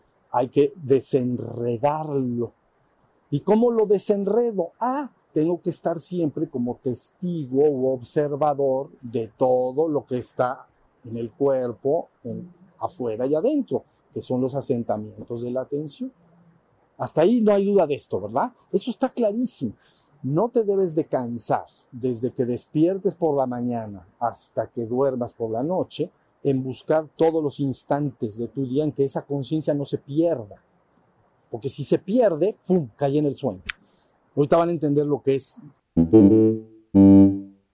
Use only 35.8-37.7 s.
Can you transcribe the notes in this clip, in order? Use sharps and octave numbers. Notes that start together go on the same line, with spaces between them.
E2
A2
G2
A2
G2